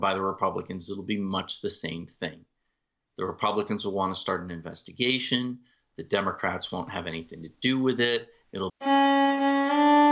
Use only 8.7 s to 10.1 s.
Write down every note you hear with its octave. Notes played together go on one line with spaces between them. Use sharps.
C#4
C#4
D4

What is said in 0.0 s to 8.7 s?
by the Republicans, it'll be much the same thing. The Republicans will want to start an investigation. The Democrats won't have anything to do with it. It'll